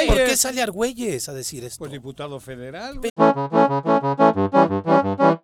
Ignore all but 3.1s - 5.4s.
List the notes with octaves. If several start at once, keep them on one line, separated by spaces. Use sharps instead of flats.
E3 A3 C#4
C#3
E3 A3 C#4
C#3
E3 A3 C#4
C#3
E3 A3 C#4
G2
E3 G3 C#4
G2
E3 G3 C#4
G2
E3 G3 C#4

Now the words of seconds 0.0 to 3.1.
¿Y por qué sale Argüelles a decir esto? Pues diputado federal, güey.